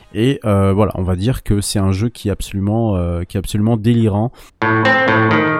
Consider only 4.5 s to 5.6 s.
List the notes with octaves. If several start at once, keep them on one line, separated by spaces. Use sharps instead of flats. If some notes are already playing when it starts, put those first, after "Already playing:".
A2
C4
A2
D#3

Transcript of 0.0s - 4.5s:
et euh, voilà on va dire que c'est un jeu qui est absolument euh, qui est absolument délirant